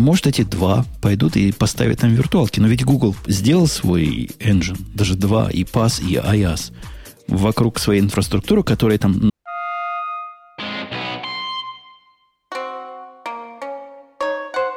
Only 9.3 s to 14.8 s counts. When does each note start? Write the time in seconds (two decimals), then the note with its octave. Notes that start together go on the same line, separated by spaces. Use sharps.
9.48 F5 D#6
10.60 F2 G#3
10.92 B1 B3
11.24 C6
12.52 C4 F#4
13.26 A#3
13.62 C#4
14.21 D#4 C#5
14.54 C5 F#5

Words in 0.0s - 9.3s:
может, эти два пойдут и поставят там виртуалки. Но ведь Google сделал свой engine, даже два, и PAS, и IaaS, вокруг своей инфраструктуры, которая там